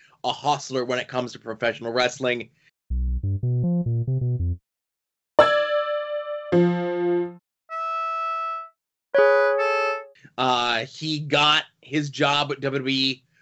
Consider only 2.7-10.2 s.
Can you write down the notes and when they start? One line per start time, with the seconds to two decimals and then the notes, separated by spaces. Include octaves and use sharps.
2.90 B1
3.08 B1
3.23 G2
3.43 B2
3.63 F3
3.86 A#2
4.07 C3
4.21 B2
4.39 F2
5.39 D5 E6 G#6
6.52 F3
7.71 E5
9.15 G#4 B4 C#5
9.59 A4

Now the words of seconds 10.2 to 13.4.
Uh, he got his job at WWE